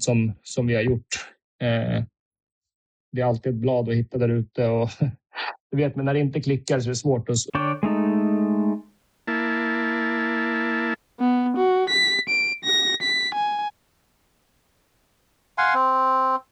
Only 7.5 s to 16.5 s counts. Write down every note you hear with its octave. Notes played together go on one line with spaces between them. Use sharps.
D3 D4 C#5 D5 G5
G#3 A3 D#4 A4
A#3 E4 A5
B3
F#4
B6
D7
A#6
B6
G#5
F5 F#5 G#5 C6
C4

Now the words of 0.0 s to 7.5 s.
som, som vi har gjort. Det är alltid ett blad att hitta där ute och du vet, men när det inte klickar så är det svårt att,